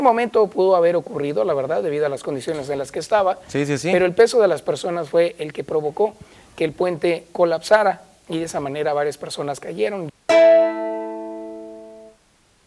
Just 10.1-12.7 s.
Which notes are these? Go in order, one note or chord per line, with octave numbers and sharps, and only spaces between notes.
A3 E4 E5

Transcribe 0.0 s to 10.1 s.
momento pudo haber ocurrido, la verdad, debido a las condiciones en las que estaba, sí, sí, sí. pero el peso de las personas fue el que provocó que el puente colapsara y de esa manera varias personas cayeron.